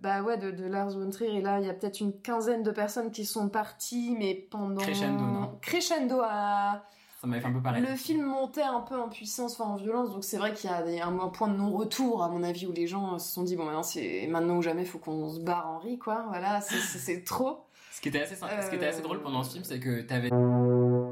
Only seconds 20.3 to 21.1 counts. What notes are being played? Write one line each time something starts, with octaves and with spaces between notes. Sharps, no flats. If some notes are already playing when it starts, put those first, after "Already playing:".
Already playing: B2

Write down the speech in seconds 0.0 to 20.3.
bah ouais, de, de Lars von Trier. Et là, il y a peut-être une quinzaine de personnes qui sont parties, mais pendant Crescendo, non? Crescendo à Ça m'avait fait un peu pareil. Le film montait un peu en puissance, enfin en violence, donc c'est vrai qu'il y a des- un, un point de non-retour, à mon avis, où les gens se sont dit, bon, maintenant, c'est maintenant ou jamais, faut qu'on se barre Henri, quoi. Voilà, c'est- c'est c'est trop. Ce qui était assez, ce qui était assez drôle pendant ce film, c'est que t'avais